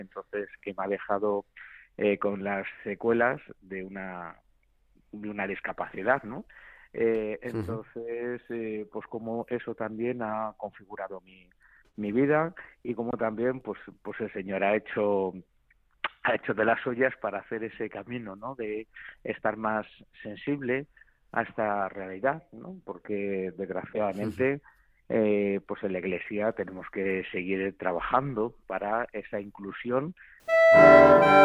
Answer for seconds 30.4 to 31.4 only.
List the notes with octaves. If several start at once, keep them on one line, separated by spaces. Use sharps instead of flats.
E5
E2 D3 G3
D3 G3 G5